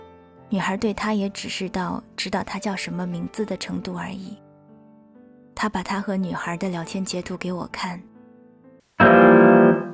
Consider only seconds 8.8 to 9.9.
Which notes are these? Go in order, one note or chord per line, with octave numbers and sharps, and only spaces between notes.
E3 F3 G3 A#3 E4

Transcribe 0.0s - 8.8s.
女孩对他也只是到知道他叫什么名字的程度而已。他把他和女孩的聊天截图给我看，